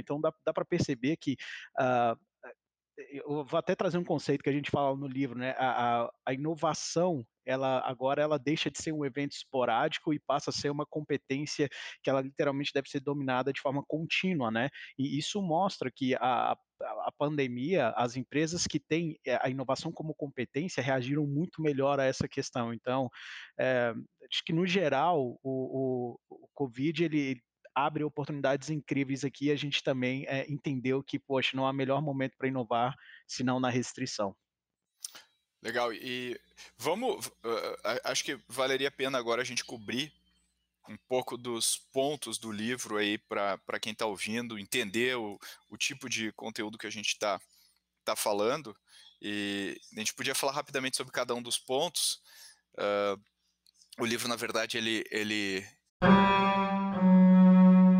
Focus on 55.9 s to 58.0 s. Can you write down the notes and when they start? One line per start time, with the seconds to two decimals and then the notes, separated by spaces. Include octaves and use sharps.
56.02 G3
56.93 F#3